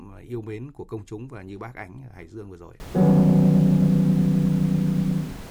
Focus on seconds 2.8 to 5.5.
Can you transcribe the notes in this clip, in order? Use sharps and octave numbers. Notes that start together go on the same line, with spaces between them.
D3 D#3 F#3 G3 B3 C#4